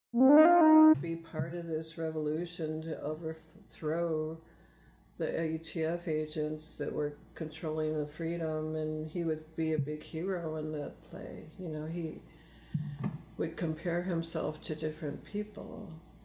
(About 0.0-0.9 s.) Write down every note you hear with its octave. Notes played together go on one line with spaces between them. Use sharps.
A#3
C4
D4
D#4
F4
D#4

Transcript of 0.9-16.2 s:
be part of this revolution to overthrow the ATF agents that were controlling the freedom, and he would be a big hero in that play. You know, he would compare himself to different people,